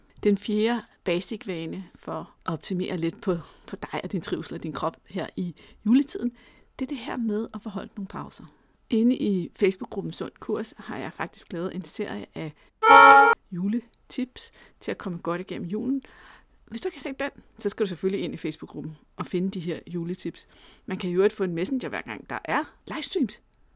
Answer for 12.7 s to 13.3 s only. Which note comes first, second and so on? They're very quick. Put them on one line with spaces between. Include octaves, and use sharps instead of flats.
A4 A#4 C#4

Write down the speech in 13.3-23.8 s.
juletips til at komme godt igennem julen. Hvis du ikke har set den, så skal du selvfølgelig ind i Facebook-gruppen og finde de her juletips. Man kan jo øvrigt få en messenger hver gang, der er livestreams.